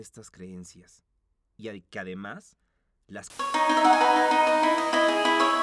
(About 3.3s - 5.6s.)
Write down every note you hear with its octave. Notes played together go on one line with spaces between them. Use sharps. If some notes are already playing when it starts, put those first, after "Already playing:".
C#5
D#4
D#4
E5
D#4 F#5
G#5
B4 A#5
D#4
D#4
D#5
E4
D#5
E4 D#5
G#4
E4
C#5 E5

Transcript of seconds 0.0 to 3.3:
estas creencias y que además las